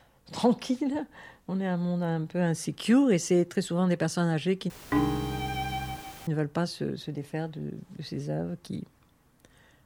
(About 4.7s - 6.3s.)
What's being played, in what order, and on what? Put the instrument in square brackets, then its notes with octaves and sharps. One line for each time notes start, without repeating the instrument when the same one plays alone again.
[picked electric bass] C2 [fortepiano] D#3 G#3 [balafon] D4 [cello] G5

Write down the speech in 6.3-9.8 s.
ne veulent pas se, se défaire de, de ces œuvres qui-